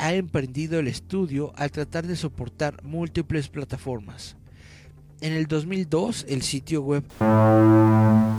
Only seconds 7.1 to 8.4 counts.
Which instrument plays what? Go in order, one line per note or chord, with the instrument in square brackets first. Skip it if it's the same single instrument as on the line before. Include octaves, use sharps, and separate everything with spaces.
[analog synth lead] A2